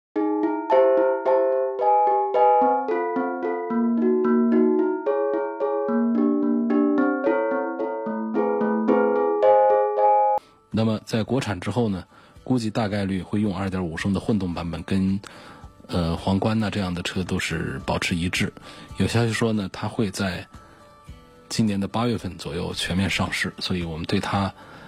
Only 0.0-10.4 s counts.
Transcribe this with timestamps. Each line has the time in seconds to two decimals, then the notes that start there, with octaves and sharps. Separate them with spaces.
0.16 D#4 G#4
0.43 E4
0.70 G4 C5 E5 A5
0.97 E4
1.26 G4 C5 E5 A5
1.52 G4
1.79 B4 D#5 G#5
2.07 G4
2.34 B4 D#5 G#5
2.61 C4
2.88 F4 A4
3.16 C4
3.43 F4 A4
3.70 A#3
3.98 D#4 F#4
4.24 A#3
4.52 D#4 F#4
4.79 E4
5.06 G#4 C#5
5.34 E4
5.60 G#4 C#5
5.88 A#3
6.15 D4 G4
6.43 A#3
6.70 D4 G4
6.98 C4
7.24 E4 A4 C#5
7.51 C4
7.79 E4 A4 C#5
8.06 A3
8.34 C4 E4 G#4 B4
8.61 A3
8.88 C4 E4 G#4 B4
9.16 G#4
9.43 C5 D#5 G#5
9.70 G#4
9.97 C5 D#5 G#5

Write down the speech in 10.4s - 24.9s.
那么在国产之后呢，估计大概率会用二点五升的混动版本，跟呃皇冠呐这样的车都是保持一致。有消息说呢，它会在今年的八月份左右全面上市，所以我们对它